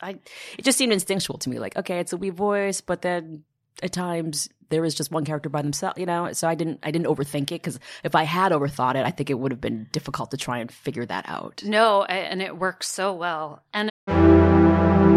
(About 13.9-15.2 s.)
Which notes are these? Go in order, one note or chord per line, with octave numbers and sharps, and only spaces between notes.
F2 E3 G3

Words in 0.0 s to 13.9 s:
I, it just seemed instinctual to me. Like, okay, it's a wee voice, but then at times there is just one character by themselves, you know? So I didn't, I didn't overthink it because if I had overthought it, I think it would have been difficult to try and figure that out. No, and it works so well. And